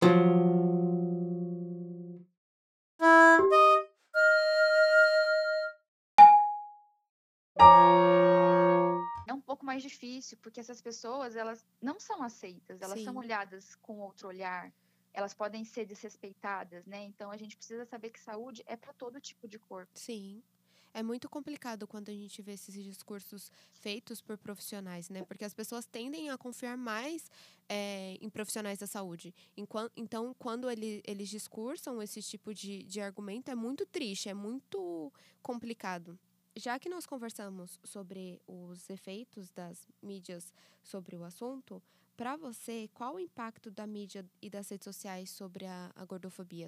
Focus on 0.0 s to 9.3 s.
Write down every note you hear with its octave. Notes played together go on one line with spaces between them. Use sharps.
F3 F#3
E4
G4
D#5
D#5 F6
G#5
F3 C#5 G#5 A#5 D6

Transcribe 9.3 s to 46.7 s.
É um pouco mais difícil, porque essas pessoas, elas não são aceitas, elas Sim. são olhadas com outro olhar elas podem ser desrespeitadas, né? Então a gente precisa saber que saúde é para todo tipo de corpo. Sim. É muito complicado quando a gente vê esses discursos feitos por profissionais, né? Porque as pessoas tendem a confiar mais é, em profissionais da saúde. Então, quando ele, eles discursam esse tipo de, de argumento, é muito triste, é muito complicado. Já que nós conversamos sobre os efeitos das mídias sobre o assunto, para você, qual o impacto da mídia e das redes sociais sobre a, a, gordofobia,